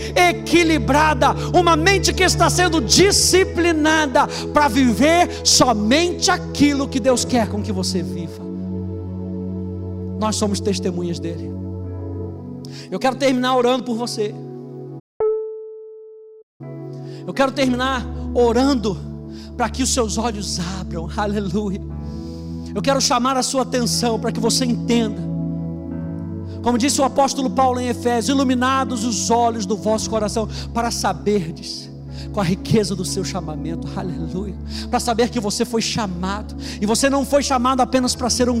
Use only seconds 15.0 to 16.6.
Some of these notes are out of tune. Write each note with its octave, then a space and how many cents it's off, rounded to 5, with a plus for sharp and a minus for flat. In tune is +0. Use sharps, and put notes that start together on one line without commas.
A4 -10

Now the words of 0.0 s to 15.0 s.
equilibrada, uma mente que está sendo disciplinada para viver somente aquilo que Deus quer com que você viva. Nós somos testemunhas dele. Eu quero terminar orando por você.